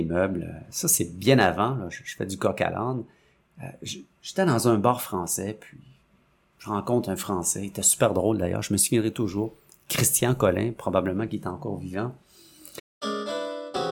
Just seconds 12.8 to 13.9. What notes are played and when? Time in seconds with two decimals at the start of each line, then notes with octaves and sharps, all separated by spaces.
13.02 G#3 C#4 A#4 D5
13.26 D4 E4 B4
13.74 C#3 E3 C4 C#4 F#4 G4